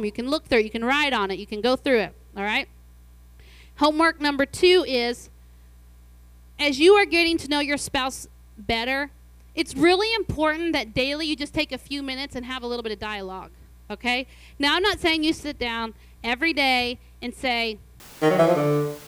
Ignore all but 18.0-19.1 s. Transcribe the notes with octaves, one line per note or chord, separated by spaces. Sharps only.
D#3
F#3
E3
F3
D3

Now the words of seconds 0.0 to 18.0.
You can look through it. You can write on it. You can go through it, all right? Homework number two is as you are getting to know your spouse better, it's really important that daily you just take a few minutes and have a little bit of dialogue Okay? Now, I'm not saying you sit down every day and say,